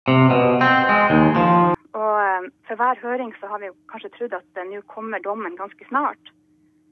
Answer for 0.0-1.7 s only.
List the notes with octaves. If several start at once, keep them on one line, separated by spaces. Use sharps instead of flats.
C3
B2
C4
G#3
D#2
F3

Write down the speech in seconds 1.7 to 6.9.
Og uh, for hver høring så har vi kanskje trodd at nå kommer dommen ganske snart.